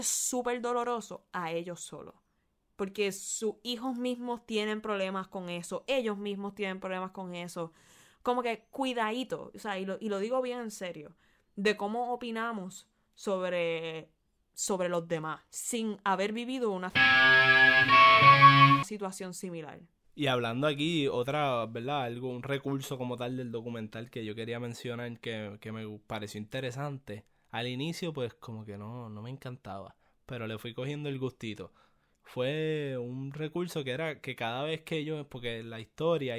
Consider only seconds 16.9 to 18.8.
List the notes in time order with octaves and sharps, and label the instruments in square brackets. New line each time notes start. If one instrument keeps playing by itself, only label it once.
[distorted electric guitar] C3 [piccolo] G#6
[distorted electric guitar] A#4 E5 [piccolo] C#6
[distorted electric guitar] C#3 C#4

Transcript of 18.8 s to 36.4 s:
situación similar. Y hablando aquí, otra, ¿verdad? Un recurso como tal del documental que yo quería mencionar que, que me pareció interesante. Al inicio, pues, como que no, no me encantaba. Pero le fui cogiendo el gustito. Fue un recurso que era que cada vez que yo, porque la historia